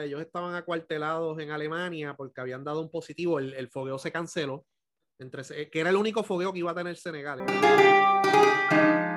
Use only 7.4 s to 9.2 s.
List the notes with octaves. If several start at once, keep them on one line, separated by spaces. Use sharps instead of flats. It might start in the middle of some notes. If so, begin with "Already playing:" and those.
Already playing: G3 C4
G4
F4 G#4
G4
G4
G#4
G4
F3 G#3 D#4